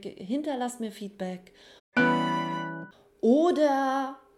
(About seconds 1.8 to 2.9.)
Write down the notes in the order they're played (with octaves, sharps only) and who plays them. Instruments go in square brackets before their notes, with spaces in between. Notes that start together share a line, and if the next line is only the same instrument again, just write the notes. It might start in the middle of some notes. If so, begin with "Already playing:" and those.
[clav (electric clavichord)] E3 C#4 [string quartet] G3 B5 [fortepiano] B3 [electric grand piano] F#6 D7